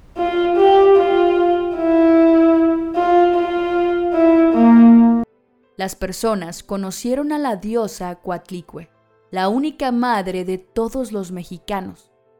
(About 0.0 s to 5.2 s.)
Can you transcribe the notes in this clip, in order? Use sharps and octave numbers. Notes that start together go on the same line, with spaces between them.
F4
G4
F4
E4
F4
F4
E4
A#3